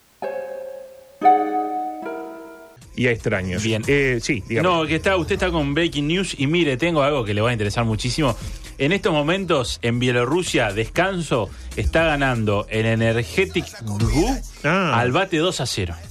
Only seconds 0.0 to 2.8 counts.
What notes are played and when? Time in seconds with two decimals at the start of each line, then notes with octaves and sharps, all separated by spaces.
0.22 C5 C#5 G#5
1.21 D#4 G#4 D5 F#5
2.02 E4 A#4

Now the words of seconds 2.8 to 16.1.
y a extraños. Bien. Eh, sí, digamos. No, que está, usted está con Breaking News y mire, tengo algo que le va a interesar muchísimo. En estos momentos, en Bielorrusia, descanso, está ganando el Energetic Ah. al bate 2 a 0.